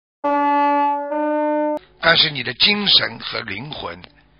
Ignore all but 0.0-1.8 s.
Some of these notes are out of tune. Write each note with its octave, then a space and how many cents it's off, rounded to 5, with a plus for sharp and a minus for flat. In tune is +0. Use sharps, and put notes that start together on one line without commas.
D4 -35
D4 +40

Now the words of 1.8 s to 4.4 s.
但是你的精神和灵魂